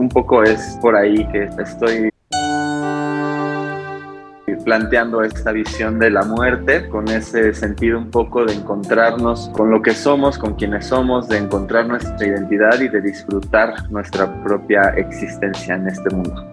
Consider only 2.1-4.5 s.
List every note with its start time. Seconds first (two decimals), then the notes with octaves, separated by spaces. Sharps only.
2.33 D3 F#5
2.84 G4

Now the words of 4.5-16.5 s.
planteando esta visión de la muerte con ese sentido un poco de encontrarnos con lo que somos, con quienes somos, de encontrar nuestra identidad y de disfrutar nuestra propia existencia en este mundo.